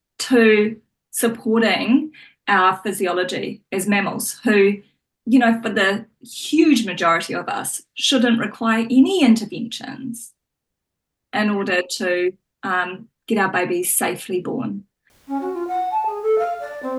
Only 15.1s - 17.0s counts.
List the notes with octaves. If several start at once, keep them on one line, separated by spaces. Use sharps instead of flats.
C#4
F#4
F4
F#5
A5
G#4
A4
F5
D5
C4